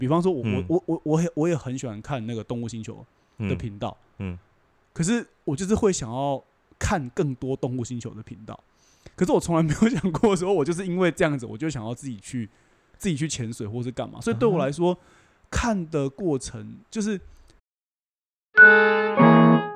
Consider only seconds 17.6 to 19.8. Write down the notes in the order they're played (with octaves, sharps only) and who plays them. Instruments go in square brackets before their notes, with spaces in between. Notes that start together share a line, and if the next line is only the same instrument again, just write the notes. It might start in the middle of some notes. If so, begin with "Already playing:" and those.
[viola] G#3 A4 [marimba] F#6
[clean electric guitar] E3 A#3 C#5 [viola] G#4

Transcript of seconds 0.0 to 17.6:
比方说我，嗯我我我我也我也很喜欢看那个动物星球的嗯频道，嗯可是我就是会想要看更多动物星球的频道。可是我从来没有想过说，我就是因为这样子，我就想要自己去自己去潜水或是干嘛。所以对我来说，看的过程就是，